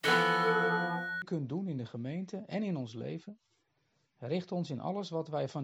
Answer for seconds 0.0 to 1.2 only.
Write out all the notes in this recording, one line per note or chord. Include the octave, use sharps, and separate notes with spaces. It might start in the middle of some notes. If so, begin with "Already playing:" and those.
E3 F3 B3 A4 F#6 A#6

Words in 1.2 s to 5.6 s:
kunt doen in de gemeente en in ons leven. Richt ons in alles wat wij van